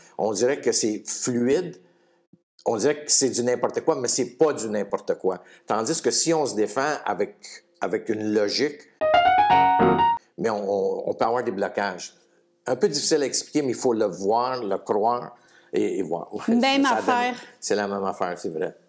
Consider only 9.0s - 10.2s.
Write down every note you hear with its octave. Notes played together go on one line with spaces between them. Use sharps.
D#5
F5
F#5
G#5
F#1 F#5 A#5
F2 D#3 F#3 A#3
A#5